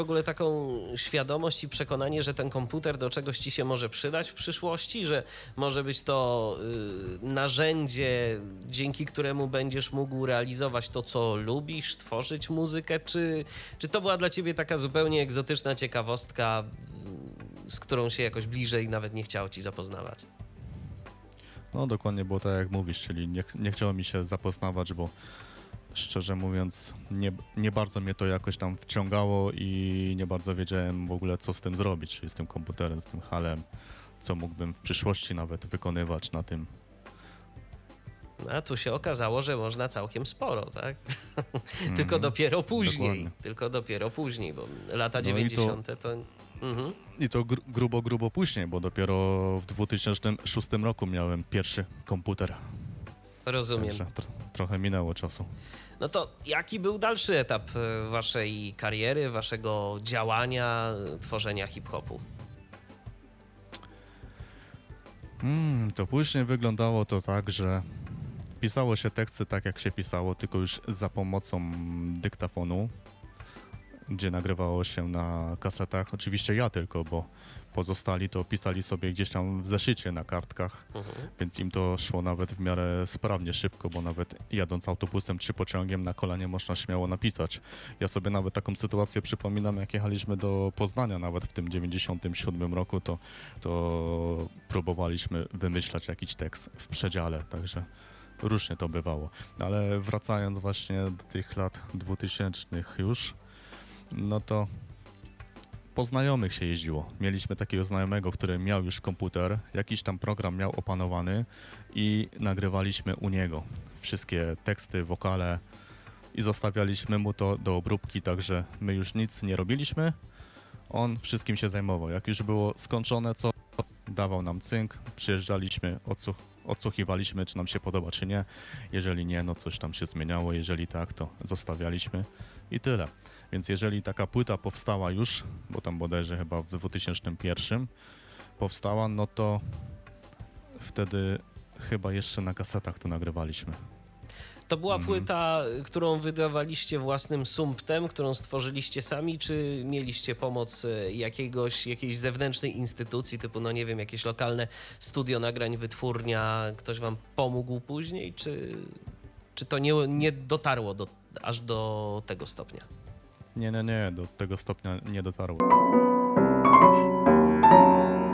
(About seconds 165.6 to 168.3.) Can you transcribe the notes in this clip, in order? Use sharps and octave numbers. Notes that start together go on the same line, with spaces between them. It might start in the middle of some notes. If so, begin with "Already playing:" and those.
Already playing: F#3 B3 C6
B5
B3
C2
C#6
C6
F#3 B5
D#2
A5
F#3 A#5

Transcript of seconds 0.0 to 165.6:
ogóle taką świadomość i przekonanie, że ten komputer do czegoś ci się może przydać w przyszłości, że może być to y, narzędzie, dzięki któremu będziesz mógł realizować to, co lubisz, tworzyć muzykę, czy, czy to była dla ciebie taka zupełnie egzotyczna ciekawostka, z którą się jakoś bliżej nawet nie chciało ci zapoznawać? No dokładnie było tak jak mówisz, czyli nie, nie chciało mi się zapoznawać, bo szczerze mówiąc nie, nie bardzo mnie to jakoś tam wciągało i nie bardzo wiedziałem w ogóle co z tym zrobić, czyli z tym komputerem, z tym halem, co mógłbym w przyszłości nawet wykonywać na tym. A tu się okazało, że można całkiem sporo, tak? tylko dopiero później. dokładnie. Tylko dopiero później, bo lata No i to- 90. to. Mhm. I to gr- grubo, grubo później, bo dopiero w 2006 roku miałem pierwszy komputer. Rozumiem. Także tr- trochę minęło czasu. No to jaki był dalszy etap e, waszej kariery, waszego działania, tworzenia hip-hopu? Mm, to później wyglądało to tak, że pisało się teksty tak jak się pisało, tylko już za pomocą dyktafonu, gdzie nagrywało się na kasetach. Oczywiście ja tylko, bo pozostali to pisali sobie gdzieś tam w zeszycie na kartkach, więc im to szło nawet w miarę sprawnie, szybko, bo nawet jadąc autobusem czy pociągiem na kolanie można śmiało napisać. Ja sobie nawet taką sytuację przypominam, jak jechaliśmy do Poznania nawet w tym 97 roku, to, to próbowaliśmy wymyślać jakiś tekst w przedziale, także różnie to bywało. Ale wracając właśnie do tych lat 2000 już, no to po znajomych się jeździło. Mieliśmy takiego znajomego, który miał już komputer, jakiś tam program miał opanowany i nagrywaliśmy u niego wszystkie teksty, wokale i zostawialiśmy mu to do obróbki, także my już nic nie robiliśmy. On wszystkim się zajmował. Jak już było skończone, co dawał nam cynk, przyjeżdżaliśmy, odsłuch odsłuchiwaliśmy, czy nam się podoba, czy nie. Jeżeli nie, no coś tam się zmieniało, jeżeli tak, to zostawialiśmy i tyle. Więc jeżeli taka płyta powstała już, bo tam bodajże chyba w 2001 powstała, no to wtedy chyba jeszcze na kasetach to nagrywaliśmy. To była Mhm. płyta, którą wydawaliście własnym sumptem, którą stworzyliście sami, czy mieliście pomoc e, jakiegoś, jakiejś zewnętrznej instytucji, typu, no nie wiem, jakieś lokalne studio nagrań, wytwórnia, ktoś wam pomógł później, czy, czy to nie, nie dotarło do, aż do tego stopnia? Nie, nie, nie, do tego stopnia nie dotarło,